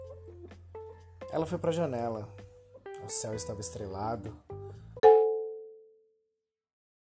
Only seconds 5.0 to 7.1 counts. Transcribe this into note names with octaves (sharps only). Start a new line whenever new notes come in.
A4 C5 F#5 G#5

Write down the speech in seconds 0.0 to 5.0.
Ela foi para a janela. O céu estava estrelado